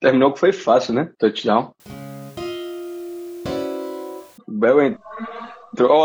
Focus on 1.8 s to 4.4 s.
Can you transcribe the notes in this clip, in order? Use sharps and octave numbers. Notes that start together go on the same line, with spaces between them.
C#3 G#3
F4 D#5 E5
C#4 E4 F#4 B4 C5 D5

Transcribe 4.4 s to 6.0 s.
O Bell entrou.